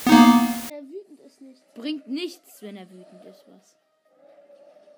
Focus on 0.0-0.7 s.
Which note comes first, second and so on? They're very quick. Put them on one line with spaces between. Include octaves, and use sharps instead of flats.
B3 D#4 A#3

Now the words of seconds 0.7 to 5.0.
er wütend ist, nichts. Bringt nichts, wenn er wütend ist, was.